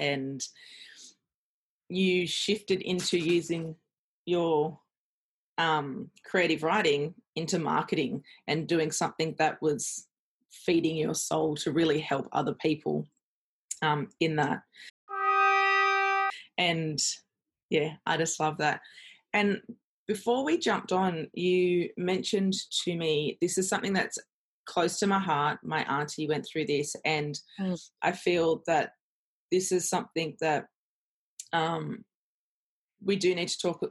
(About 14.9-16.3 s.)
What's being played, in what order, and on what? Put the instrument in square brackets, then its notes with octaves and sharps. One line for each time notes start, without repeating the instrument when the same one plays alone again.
[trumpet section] G4 D#6